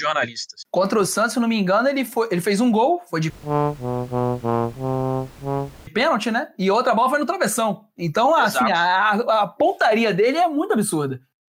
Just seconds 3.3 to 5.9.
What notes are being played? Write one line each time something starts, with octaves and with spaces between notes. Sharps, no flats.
D3
B2
B2
A#2
C3
C#3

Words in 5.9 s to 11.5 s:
pênalti, né? E outra bola foi no travessão. Então, assim, a, a pontaria dele é muito absurda.